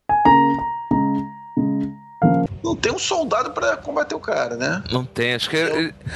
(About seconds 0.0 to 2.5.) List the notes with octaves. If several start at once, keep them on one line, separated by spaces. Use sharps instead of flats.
G#5
C#3 A#3 A#5
A#5
C#3 G#3 A#5
C#3 G#3
C#3 F3 A#3 F5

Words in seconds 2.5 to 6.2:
Não tem um soldado pra combater o cara, né? Não tem, acho que ele-